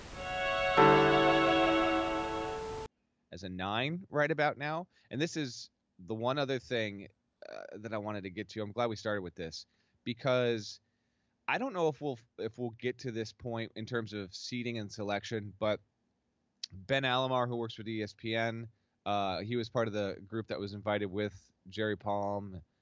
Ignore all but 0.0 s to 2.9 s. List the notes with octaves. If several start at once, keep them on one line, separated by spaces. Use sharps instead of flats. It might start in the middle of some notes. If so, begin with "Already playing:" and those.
C#5 E5 F#5
D3 G3 E4 A4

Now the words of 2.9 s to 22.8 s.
as a 9 right about now. And this is the one other thing uh, that I wanted to get to. I'm glad we started with this because I don't know if we'll if we'll get to this point in terms of seating and selection, but Ben Alamar, who works with ESPN, uh, he was part of the group that was invited with Jerry Palm,